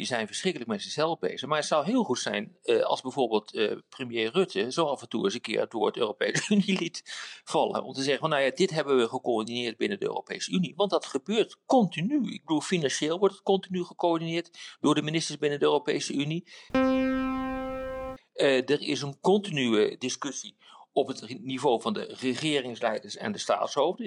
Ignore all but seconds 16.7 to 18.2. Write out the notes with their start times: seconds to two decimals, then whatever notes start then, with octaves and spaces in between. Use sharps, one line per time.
16.74 C4